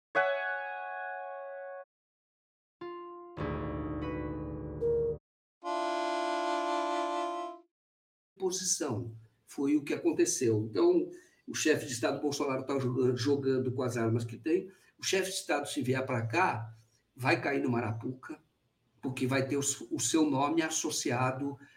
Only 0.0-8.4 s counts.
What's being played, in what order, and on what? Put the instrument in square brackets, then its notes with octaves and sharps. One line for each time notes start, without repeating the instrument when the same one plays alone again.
[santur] C#5 E5 F#5 G#5
[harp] F4
D#1 G#1 D2
F#4 B4 B5
[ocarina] A#4
[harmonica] D4 E4 F4